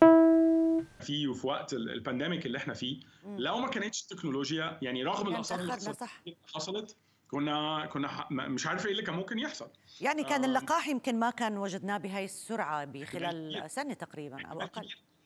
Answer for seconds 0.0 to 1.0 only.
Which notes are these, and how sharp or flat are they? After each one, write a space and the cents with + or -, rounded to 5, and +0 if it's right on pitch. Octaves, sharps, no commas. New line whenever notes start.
E4 -20